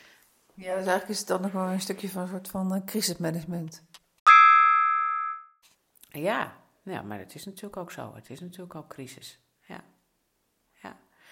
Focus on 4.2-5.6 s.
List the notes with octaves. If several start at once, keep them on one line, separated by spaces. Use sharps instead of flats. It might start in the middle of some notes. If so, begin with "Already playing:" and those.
D#6 E6 G#6 C7 D7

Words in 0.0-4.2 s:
Ja, dus eigenlijk is het dan nog wel een stukje van een soort van uh, crisismanagement.